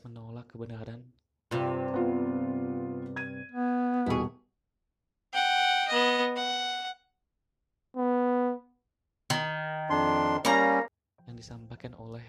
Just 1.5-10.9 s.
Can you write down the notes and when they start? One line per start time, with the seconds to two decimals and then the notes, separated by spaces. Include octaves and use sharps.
1.51 G2 C3 F4
1.94 B3 F4
3.16 G#6 D#7
3.52 B3
4.06 D#1 B2 E4 G#4 C#6
5.34 F#5 G5
5.88 B3 D#5
6.37 F#5
7.97 B3
9.30 D#3
9.90 F2 D4 C6
10.45 G3 A#3 C#4 A#5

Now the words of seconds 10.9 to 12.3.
yang disampaikan oleh